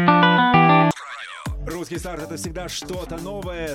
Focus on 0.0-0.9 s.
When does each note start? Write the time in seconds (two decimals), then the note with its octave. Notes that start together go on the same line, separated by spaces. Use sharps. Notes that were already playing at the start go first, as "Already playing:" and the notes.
Already playing: F3
0.08 D4
0.23 B4
0.38 B3
0.54 E3 G4
0.69 D4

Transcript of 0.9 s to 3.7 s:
старт— это всегда что-то новое,